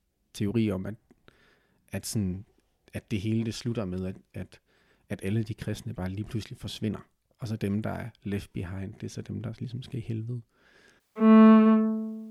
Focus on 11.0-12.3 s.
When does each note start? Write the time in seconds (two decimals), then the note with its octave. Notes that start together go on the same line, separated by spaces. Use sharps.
11.19 A3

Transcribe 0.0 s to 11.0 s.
teori om, at, at, sådan, at det hele det slutter med, at, at, at alle de kristne bare lige pludselig forsvinder. Og så dem, der er left behind, det er så dem, der ligesom skal i helvede.